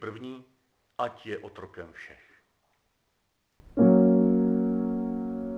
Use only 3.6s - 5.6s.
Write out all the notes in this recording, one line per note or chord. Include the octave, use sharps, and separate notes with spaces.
F#3 A#3 C#4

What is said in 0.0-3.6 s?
první, ať je otrokem všech.